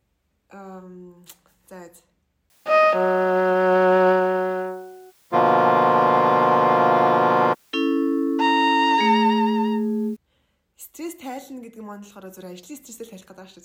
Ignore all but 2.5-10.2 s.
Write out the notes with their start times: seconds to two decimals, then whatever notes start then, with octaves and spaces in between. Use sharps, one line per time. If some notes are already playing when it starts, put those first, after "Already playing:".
2.67 D#5
2.98 F#3
5.32 B2 D3 F3 A#3 F4
7.73 C#4 E4 A4
8.40 A#5
8.98 A3 G#4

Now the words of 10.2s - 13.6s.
стресс тайлна гэдэг нь болохоор зөв ажлын стрессээ тайлах гэдэг шүү.